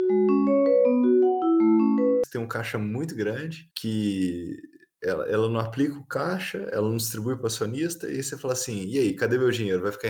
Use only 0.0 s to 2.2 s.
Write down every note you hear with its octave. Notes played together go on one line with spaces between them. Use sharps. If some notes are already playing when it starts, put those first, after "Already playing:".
Already playing: F#4
G#3
C#4
C#5
B4
B3
F#4
F#5
E4
A3
C#4
B4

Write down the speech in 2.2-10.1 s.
que tem um caixa muito grande, que ela, ela não aplica o caixa, ela não distribui para o acionista, e você fala assim: e aí, cadê meu dinheiro? Vai ficar